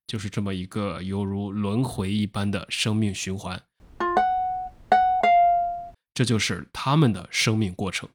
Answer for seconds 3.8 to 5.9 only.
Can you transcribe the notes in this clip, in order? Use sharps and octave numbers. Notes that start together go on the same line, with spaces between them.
F4
F#5
F#5
F5